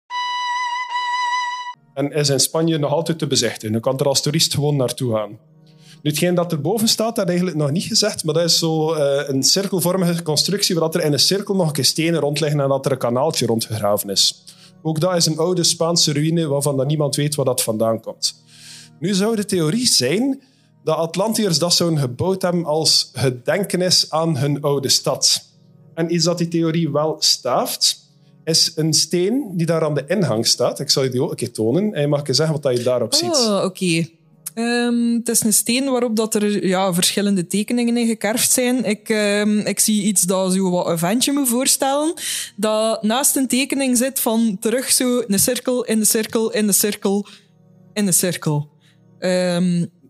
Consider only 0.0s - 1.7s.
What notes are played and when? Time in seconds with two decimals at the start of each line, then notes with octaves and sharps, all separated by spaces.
0.12 B5
0.90 B5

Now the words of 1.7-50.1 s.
en is in Spanje nog altijd te bezichtigen. Je kan er als toerist gewoon naartoe gaan. Nu, hetgeen dat erboven staat, dat eigenlijk nog niet gezegd, maar dat is zo uh, een cirkelvormige constructie waar er in een cirkel nog een keer stenen rond liggen en dat er een kanaaltje rondgegraven is. Ook dat is een oude Spaanse ruïne waarvan dat niemand weet waar dat vandaan komt. Nu zou de theorie zijn dat Atlantiërs dat zouden gebouwd hebben als gedenkenis aan hun oude stad. En iets dat die theorie wel staaft, is een steen die daar aan de ingang staat. Ik zal je die ook een keer tonen. En je mag je zeggen wat je daarop ziet. Oh, oké. Ehm, het is een steen waarop dat er ja, verschillende tekeningen in gekerfd zijn. Ik, um, ik zie iets dat zo wat een ventje me voorstellen. Dat naast een tekening zit van terug zo een cirkel in de cirkel in de cirkel in de cirkel. Um,